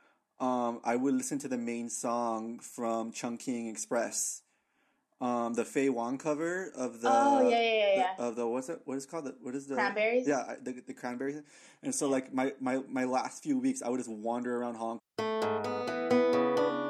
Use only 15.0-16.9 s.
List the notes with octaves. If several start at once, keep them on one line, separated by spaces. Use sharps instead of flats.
A3
G#2
B3
E3
B3
C#3
D4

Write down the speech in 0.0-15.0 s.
um I would listen to the main song from Chungking Express. Um, the Faye Wong cover of the Oh, yeah, yeah, yeah, the- of the what's it what is it called the, what is the Cranberries? yeah the, the cranberries and so like my, my my last few weeks I would just wander around Hong